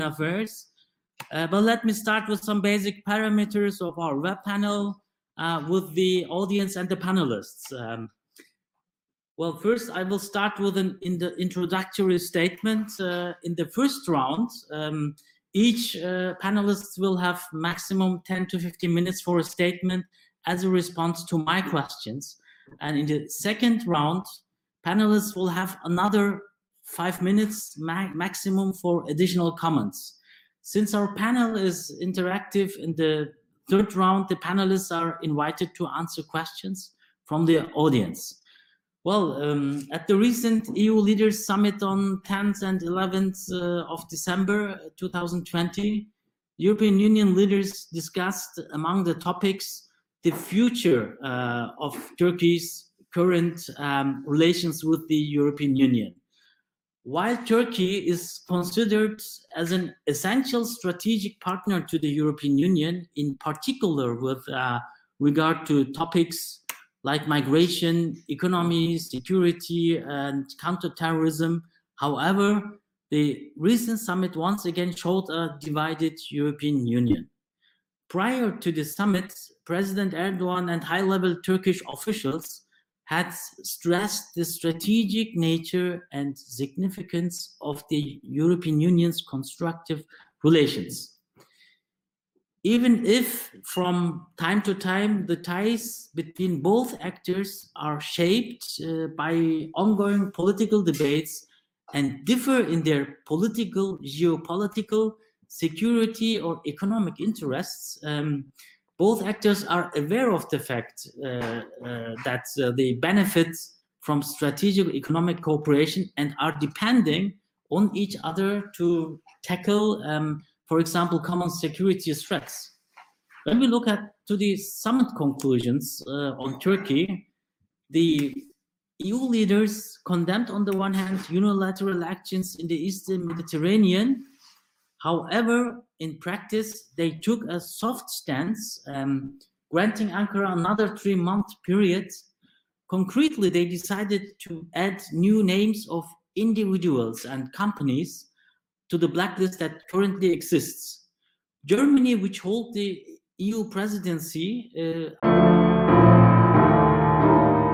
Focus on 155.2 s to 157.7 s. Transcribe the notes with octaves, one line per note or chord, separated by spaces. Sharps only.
D2 D3 F3 A3
A#1 A2 F3 C4
D#2 D#3 A3 D#4 G4
A2 G3 A#3 D#4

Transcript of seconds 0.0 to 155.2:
affairs. Uh, but let me start with some basic parameters of our web panel uh, with the audience and the panelists. Um, well, first I will start with an in the introductory statement. Uh, in the first round, um, each uh, panelist will have maximum 10 to 15 minutes for a statement as a response to my questions. And in the second round, panelists will have another five minutes ma maximum for additional comments. Since our panel is interactive in the third round, the panelists are invited to answer questions from the audience. Well, um, at the recent EU Leaders Summit on 10th and 11th uh, of December 2020, European Union leaders discussed among the topics the future uh, of Turkey's current um, relations with the European Union. While Turkey is considered as an essential strategic partner to the European Union, in particular with uh, regard to topics like migration, economy, security, and counterterrorism. However, the recent summit once again showed a divided European Union. Prior to the summit, President Erdogan and high-level Turkish officials had stressed the strategic nature and significance of the European Union's constructive relations even if from time to time the ties between both actors are shaped uh, by ongoing political debates and differ in their political, geopolitical, security or economic interests, um, both actors are aware of the fact uh, uh, that uh, they benefit from strategic economic cooperation and are depending on each other to tackle um, for example, common security threats. When we look at to the summit conclusions uh, on Turkey, the EU leaders condemned on the one hand unilateral actions in the Eastern Mediterranean. However, in practice, they took a soft stance, um, granting Ankara another three-month period. Concretely, they decided to add new names of individuals and companies to the blacklist that currently exists. Germany, which holds the EU presidency, uh,